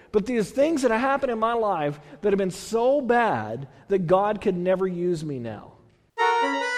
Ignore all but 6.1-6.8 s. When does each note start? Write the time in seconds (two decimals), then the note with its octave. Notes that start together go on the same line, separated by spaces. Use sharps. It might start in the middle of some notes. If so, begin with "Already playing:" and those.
6.18 F#4 A4 A#4 A#5
6.42 C#4 B5
6.52 A#5
6.61 B4 B5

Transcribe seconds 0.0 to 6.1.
But these things that have happened in my life that have been so bad that God could never use me now.